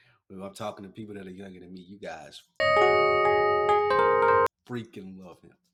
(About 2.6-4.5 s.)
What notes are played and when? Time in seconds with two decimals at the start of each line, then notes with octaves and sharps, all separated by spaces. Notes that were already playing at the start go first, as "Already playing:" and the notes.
Already playing: C#5 D#5 D#6 A#6 C#7
2.77 G#4
2.82 F#4
3.25 G#4
3.69 G#4
3.91 C5
3.99 A#4
4.22 A#4
4.28 C5